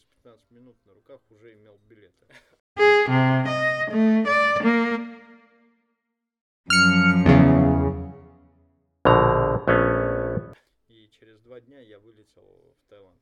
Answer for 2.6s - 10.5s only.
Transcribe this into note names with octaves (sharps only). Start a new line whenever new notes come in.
G#4
C3
D#5
A3
D5
A#3
F#2 F3 F6 C#7
E2 C#3
A#1 B2 D3 A#5
A#1 A3 B3 C#4 F5